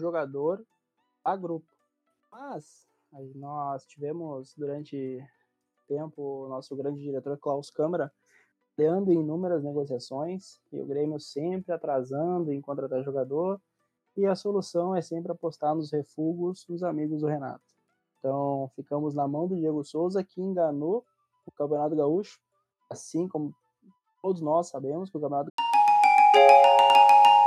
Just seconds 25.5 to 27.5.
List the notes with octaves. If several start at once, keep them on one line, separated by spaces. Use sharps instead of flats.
A#5
G#5
G#5
G5
G#5
G#4 C#5 F5 G5
G#5
A#5
A#5
A#5
G#5
G#5
A#5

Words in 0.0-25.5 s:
jogador a grupo. Mas nós tivemos durante tempo o nosso grande diretor Klaus Câmara leando inúmeras negociações e o Grêmio sempre atrasando em contratar jogador e a solução é sempre apostar nos refugos dos amigos do Renato. Então ficamos na mão do Diego Souza que enganou o Campeonato Gaúcho, assim como todos nós sabemos que o Campeonato